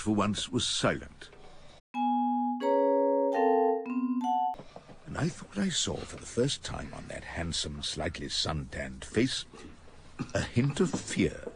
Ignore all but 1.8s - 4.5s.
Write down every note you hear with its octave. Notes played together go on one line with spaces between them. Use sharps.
B3 G#5
C#4 G#4 B4 C#5 A#5
C4 A4 A#4 F5 G5 A5
B3 C4
F#5 A5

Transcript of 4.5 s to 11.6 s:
And I thought I saw for the first time on that handsome, slightly suntanned face a hint of fear.